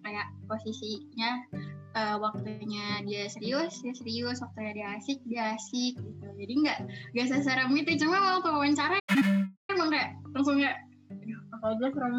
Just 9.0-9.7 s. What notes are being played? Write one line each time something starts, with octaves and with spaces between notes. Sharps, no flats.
G3
C#4
G3